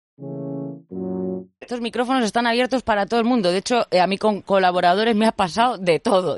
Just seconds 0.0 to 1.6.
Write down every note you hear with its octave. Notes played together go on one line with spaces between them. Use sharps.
C#3 E3 A3 A#3 C#4
F#2 A#2 F#3